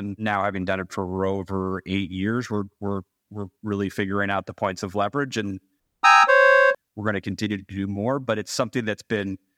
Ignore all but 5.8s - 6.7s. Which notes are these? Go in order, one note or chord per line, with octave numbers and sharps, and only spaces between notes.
G5 G#5 A#5 D#6 E6
C5 C#5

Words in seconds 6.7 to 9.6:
we're going to continue to do more. But it's something that's been